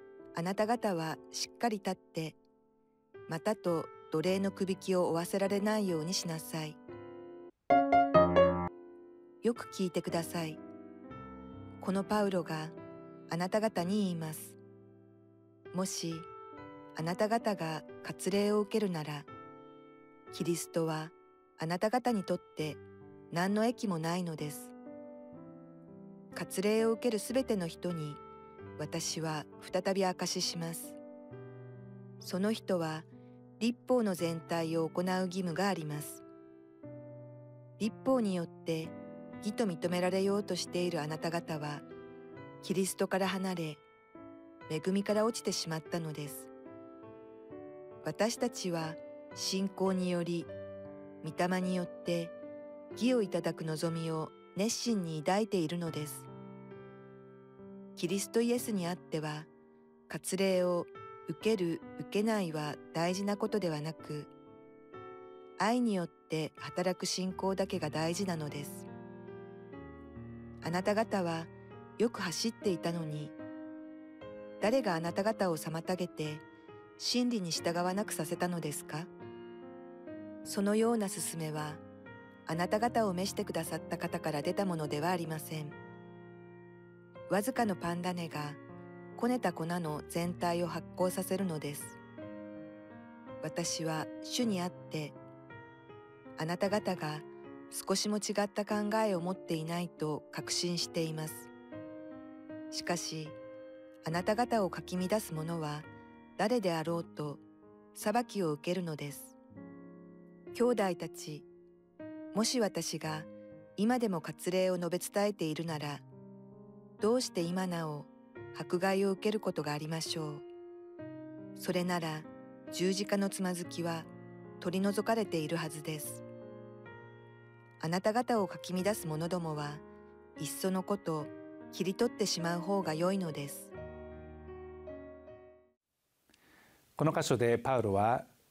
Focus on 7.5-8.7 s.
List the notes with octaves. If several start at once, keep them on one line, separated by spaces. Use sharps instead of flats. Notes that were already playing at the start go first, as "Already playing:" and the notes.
C#4 F5
F5
F2 D#5
C#5